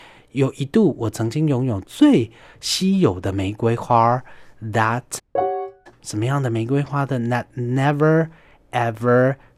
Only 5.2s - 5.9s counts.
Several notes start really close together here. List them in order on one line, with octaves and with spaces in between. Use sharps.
C#5 F#5 G4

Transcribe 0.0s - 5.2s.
有一度我曾经拥有最稀有的玫瑰花。That